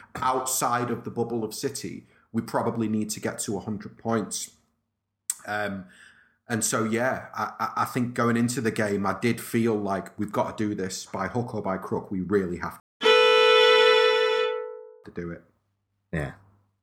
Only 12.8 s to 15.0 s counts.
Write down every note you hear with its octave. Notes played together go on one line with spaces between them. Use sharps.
A4 B4